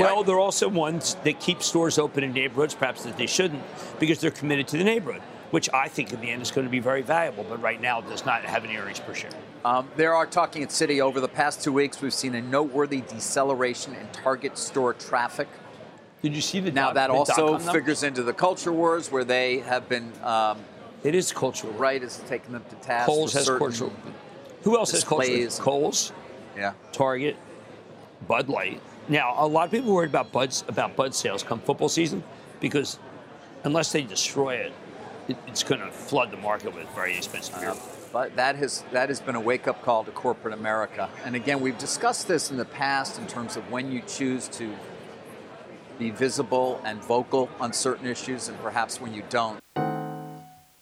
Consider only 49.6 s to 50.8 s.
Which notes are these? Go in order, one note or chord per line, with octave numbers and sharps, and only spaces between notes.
D#3 A3 C4 F#5